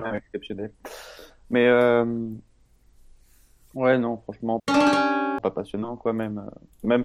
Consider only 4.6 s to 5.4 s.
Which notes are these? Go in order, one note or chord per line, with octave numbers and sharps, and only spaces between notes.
C#4
D4
C#4
G4
C#4